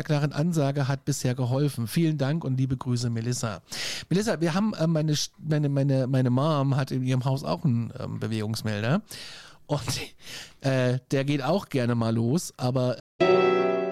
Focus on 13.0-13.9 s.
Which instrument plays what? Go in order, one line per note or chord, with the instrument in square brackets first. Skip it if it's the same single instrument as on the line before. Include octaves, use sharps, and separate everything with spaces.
[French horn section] B2 C#4 G4 [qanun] F#3 [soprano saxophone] E5